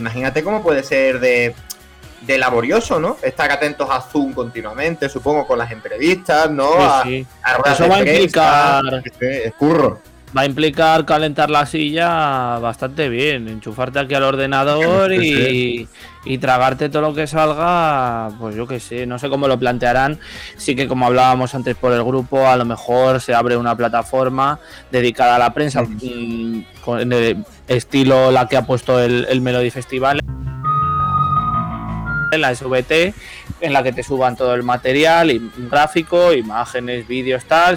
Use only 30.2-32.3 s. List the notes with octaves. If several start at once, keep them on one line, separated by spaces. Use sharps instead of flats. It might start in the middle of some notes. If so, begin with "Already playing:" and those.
Already playing: C2
C3
C3
D3 D#6
F2
F#1
D3
A1
A1
A1
A1
D3 F6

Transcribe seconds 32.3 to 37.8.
en la SVT, en la que te suban todo el material, gráfico, imágenes, vídeos, tal,